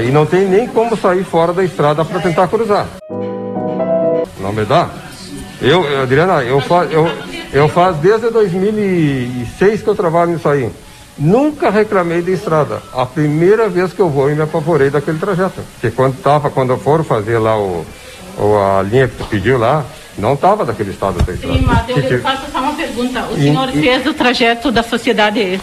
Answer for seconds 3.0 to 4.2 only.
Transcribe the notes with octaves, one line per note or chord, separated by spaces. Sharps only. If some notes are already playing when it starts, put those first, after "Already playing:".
Already playing: D#5
A2 G3 B3
D#3 F#3 B3 D#5 F#5
C5 E5
D#3 F#3 B3 B4 D#5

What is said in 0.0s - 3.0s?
E não tem nem como sair fora da estrada para tentar cruzar.